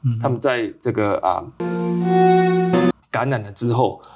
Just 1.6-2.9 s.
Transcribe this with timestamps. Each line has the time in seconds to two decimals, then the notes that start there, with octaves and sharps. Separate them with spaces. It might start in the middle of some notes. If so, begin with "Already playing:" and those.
Already playing: F3 A#3 F4
2.04 F#4
2.73 F#3 B3 F4